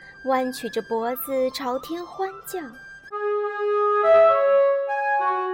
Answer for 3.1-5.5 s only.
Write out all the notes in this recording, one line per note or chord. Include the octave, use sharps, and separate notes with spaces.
G#4
G#4
E5
C#5
G#5
F#4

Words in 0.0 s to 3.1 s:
弯曲着脖子朝天欢叫，